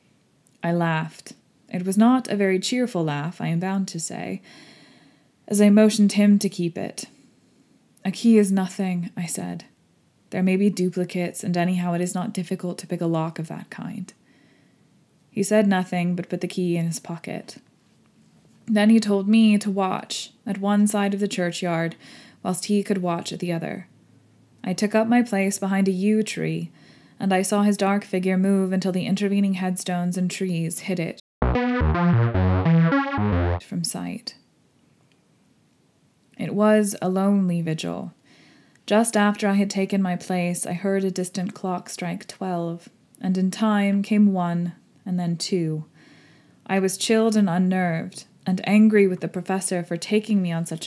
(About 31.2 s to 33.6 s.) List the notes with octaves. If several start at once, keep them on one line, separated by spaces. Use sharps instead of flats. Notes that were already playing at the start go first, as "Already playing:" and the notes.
B1
B3
D#2
F3
A#2
F#2
E3
C#4
G#2
F2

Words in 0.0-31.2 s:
I laughed. It was not a very cheerful laugh, I am bound to say, as I motioned him to keep it. A key is nothing, I said. There may be duplicates, and anyhow it is not difficult to pick a lock of that kind. He said nothing, but put the key in his pocket. Then he told me to watch at one side of the churchyard, whilst he could watch at the other. I took up my place behind a yew tree, and I saw his dark figure move until the intervening headstones and trees hid it